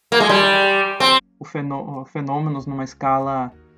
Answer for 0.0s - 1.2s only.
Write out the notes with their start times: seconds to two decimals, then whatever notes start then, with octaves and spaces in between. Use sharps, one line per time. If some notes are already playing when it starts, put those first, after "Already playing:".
0.12 A#3
0.20 G#3
0.29 G3
1.00 C4